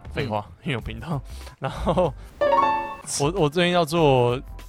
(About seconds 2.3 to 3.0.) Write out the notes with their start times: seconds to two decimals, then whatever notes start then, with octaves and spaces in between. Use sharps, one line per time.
2.41 D5
2.46 C#5
2.52 A#5
2.57 C#6
2.62 A5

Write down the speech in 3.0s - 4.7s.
我我最近要做，